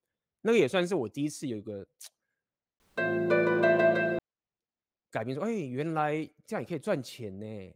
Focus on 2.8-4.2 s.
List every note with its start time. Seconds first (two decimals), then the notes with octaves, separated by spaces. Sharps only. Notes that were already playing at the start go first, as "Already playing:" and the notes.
2.97 A2 E3 G3 C4 F4 C5 E5
3.30 B4 D5
3.47 B4 D5
3.63 C5 E5
3.79 C5 E5
3.95 C5 E5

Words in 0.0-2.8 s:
那个也算是我第一次有一个